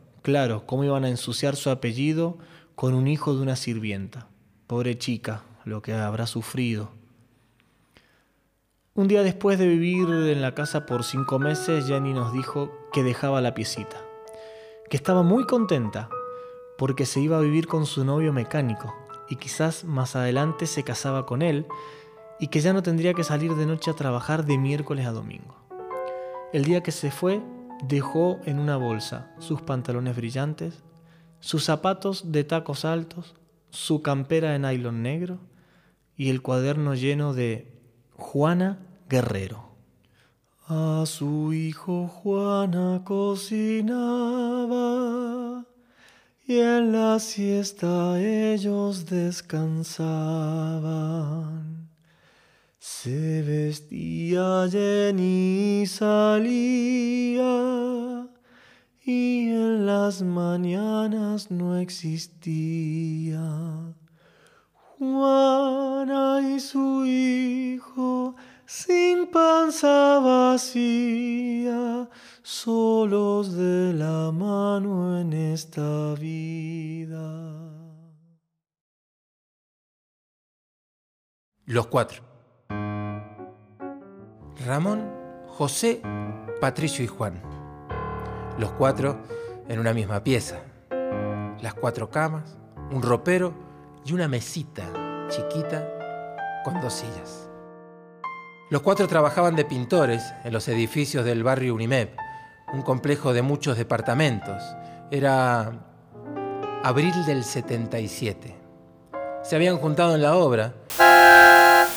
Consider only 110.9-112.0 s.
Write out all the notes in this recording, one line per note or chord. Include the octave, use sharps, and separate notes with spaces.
F4 C5 E5 G5 G#5 F6